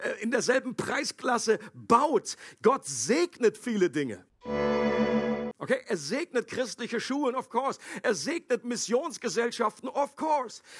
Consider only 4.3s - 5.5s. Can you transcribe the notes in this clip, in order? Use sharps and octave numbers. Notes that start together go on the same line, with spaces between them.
D2 B4